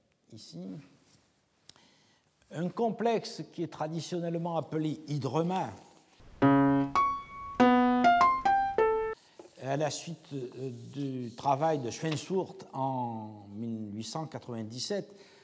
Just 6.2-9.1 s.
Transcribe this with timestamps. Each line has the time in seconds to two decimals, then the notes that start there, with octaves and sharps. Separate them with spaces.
6.42 C#3
6.95 C#6
7.60 B3
8.04 F5
8.21 C6
8.45 G5
8.78 A4